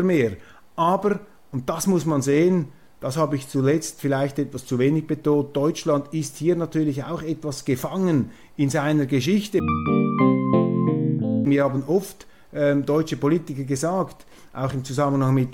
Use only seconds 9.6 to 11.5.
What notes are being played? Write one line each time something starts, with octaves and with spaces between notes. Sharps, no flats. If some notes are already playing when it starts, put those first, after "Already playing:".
Already playing: F2 D#3 A#3 D#6
D6
D3 G3 A#3 D6
C3 G3 C4 C6
C3 F3 A3 C4
C3 D#3 A#3
A2 A3 C4